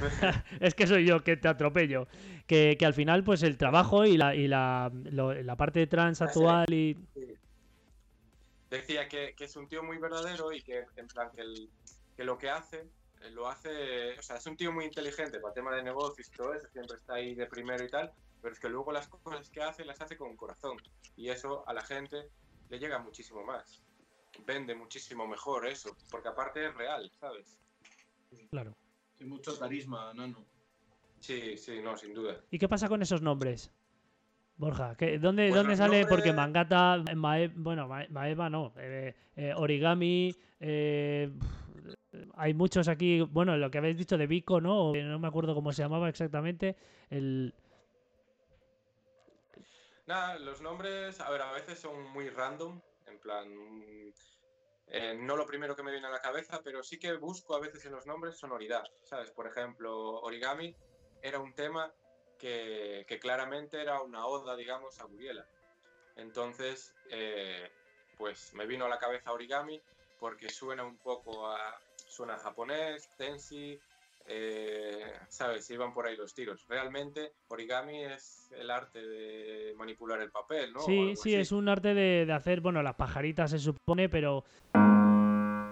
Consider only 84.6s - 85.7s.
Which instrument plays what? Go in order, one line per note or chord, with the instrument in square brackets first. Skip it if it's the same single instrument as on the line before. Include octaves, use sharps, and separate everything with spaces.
[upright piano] G#2